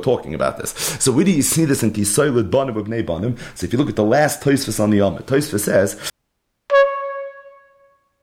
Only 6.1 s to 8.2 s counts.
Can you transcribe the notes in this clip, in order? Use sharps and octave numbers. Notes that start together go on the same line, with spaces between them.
C#5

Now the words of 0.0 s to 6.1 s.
talking about this. So where do you see this in Kisoylid Banim Ubnei Banim? So if you look at the last Tosfos on the Yom, Tosfos says,